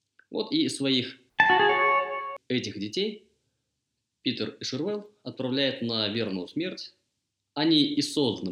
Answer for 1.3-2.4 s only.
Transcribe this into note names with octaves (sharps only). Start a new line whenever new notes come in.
A5
F#4
G#4
C#5